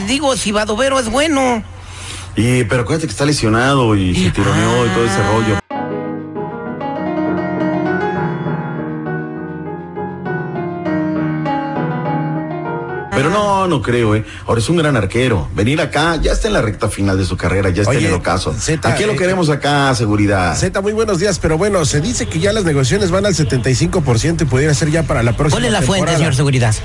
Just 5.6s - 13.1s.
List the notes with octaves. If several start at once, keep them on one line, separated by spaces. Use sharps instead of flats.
C#4
G#2 D#3 B3
G#3
G#2 D#3
C#2 C#3 F3 G#3
A#3
G#2 D#3 B3
C#4
F#2 D#3 D#4
F4
D#4
F#2 C#3 F3 F4
D#4
F#2 C#3 F3 D#4
F4
F#2 F3 F#4
G#4
D#2 C#3 F3
D#2 C#3 F3
D#2 D#3
D#2 D#3 F#4
F2 D#3
F2 F3 G#4
F#2 C#3 F3 G#4
D#2 C#3 F3 F#4
G#2 F3 F4
F#2 D#3 D#4
D#2 D#3
D#2 D#3 C#4
D#2 C#3 F3 B3
B3
D#2 D#3 C#4
D#2 D#3 D#4
F4
F2 C#3 F3 A#4
F#4
G#4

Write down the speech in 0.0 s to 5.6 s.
Digo, si Badovero es bueno. Y, pero acuérdate que está lesionado y se tironeó y todo ese rollo.